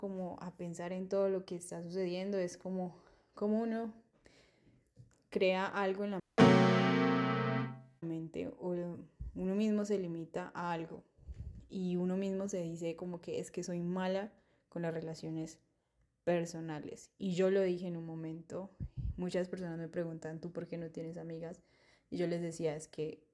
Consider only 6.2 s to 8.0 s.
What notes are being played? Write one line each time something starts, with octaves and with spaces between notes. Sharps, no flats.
C3 F#3 A3 A#3